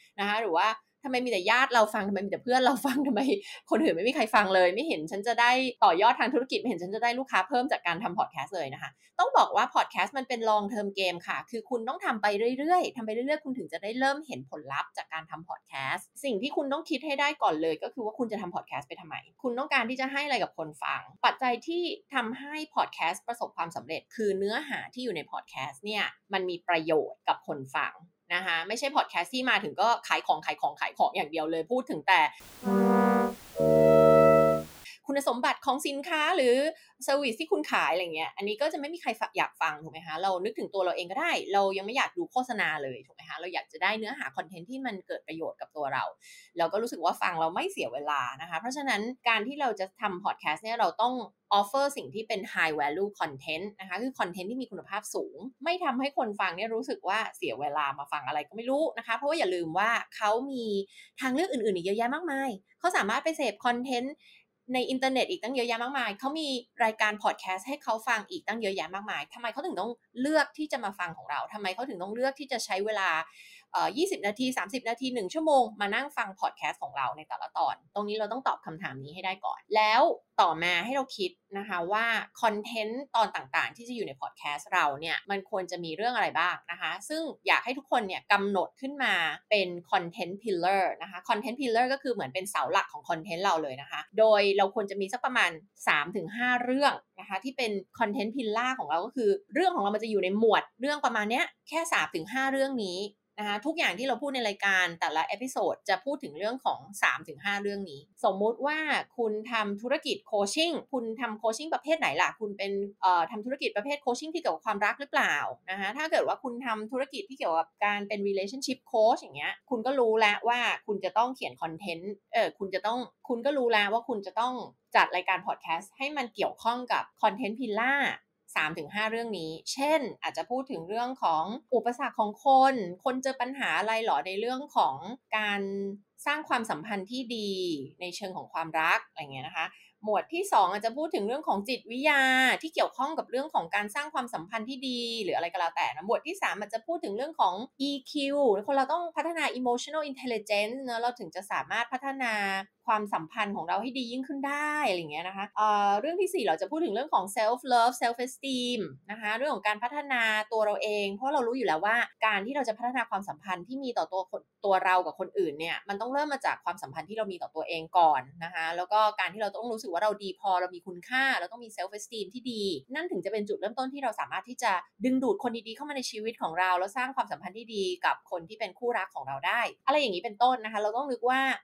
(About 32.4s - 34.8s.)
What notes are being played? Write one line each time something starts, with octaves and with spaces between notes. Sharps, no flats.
G3 A#3 B3
D#2 A#4 C#5 E5